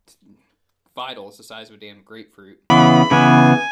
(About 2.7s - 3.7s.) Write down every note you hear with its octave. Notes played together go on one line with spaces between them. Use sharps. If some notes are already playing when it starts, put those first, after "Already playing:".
Already playing: C#3 E3 B3 B5
C#3 E3 B3 G#5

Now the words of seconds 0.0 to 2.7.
vital. It's the size of a damn grapefruit.